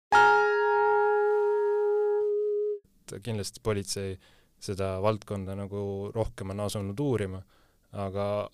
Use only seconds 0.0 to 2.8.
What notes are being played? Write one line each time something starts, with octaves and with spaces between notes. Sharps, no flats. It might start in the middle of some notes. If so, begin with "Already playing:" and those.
G#4 G#5 A#5 F6